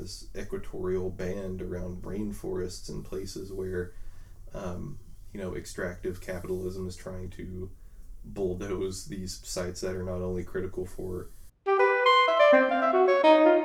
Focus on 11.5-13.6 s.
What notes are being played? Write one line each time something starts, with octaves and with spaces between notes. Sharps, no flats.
G4
B4
C6
E5
D5
C4
F5
E5
F#4
C#5
D#4
F4